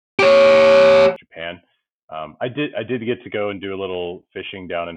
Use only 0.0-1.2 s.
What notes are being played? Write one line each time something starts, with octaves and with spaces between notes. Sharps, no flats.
G4 C#5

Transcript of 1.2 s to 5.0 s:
Japan. Um, I did I did get to go and do a little fishing down in